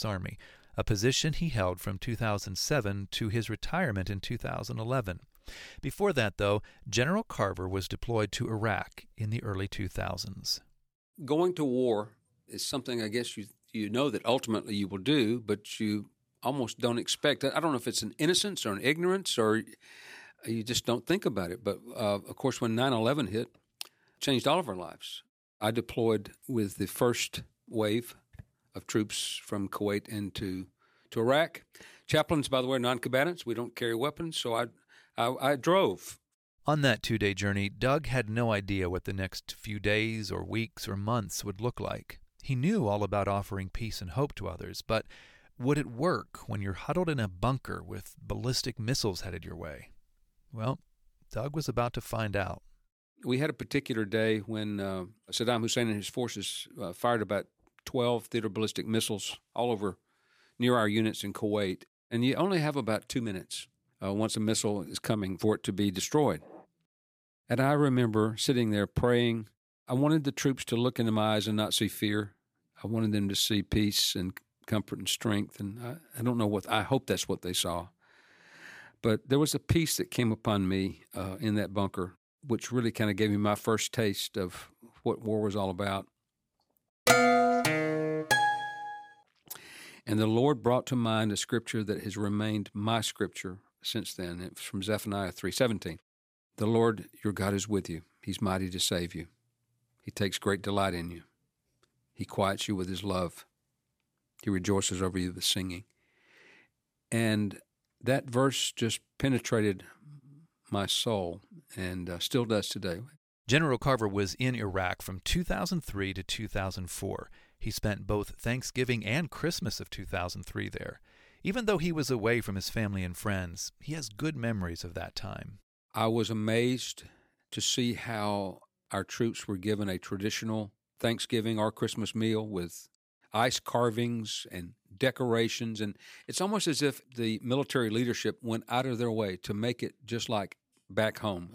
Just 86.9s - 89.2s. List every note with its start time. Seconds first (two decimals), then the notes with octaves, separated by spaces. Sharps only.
87.07 B3 F5
87.65 D#3
88.31 G#5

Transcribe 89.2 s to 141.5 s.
And the Lord brought to mind a scripture that has remained my scripture since then. It's from Zephaniah 3:17. The Lord your God is with you. He's mighty to save you. He takes great delight in you. He quiets you with his love. He rejoices over you with singing. And that verse just penetrated my soul and uh, still does today. General Carver was in Iraq from 2003 to 2004. He spent both Thanksgiving and Christmas of 2003 there. Even though he was away from his family and friends, he has good memories of that time. I was amazed to see how our troops were given a traditional Thanksgiving or Christmas meal with ice carvings and decorations. And it's almost as if the military leadership went out of their way to make it just like back home.